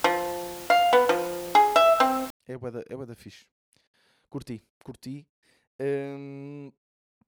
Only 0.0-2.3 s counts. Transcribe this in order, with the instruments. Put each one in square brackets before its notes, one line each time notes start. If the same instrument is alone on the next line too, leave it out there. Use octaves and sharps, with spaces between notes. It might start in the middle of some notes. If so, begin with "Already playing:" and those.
[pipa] F3
F5
B3
F3
G#4
E5
C4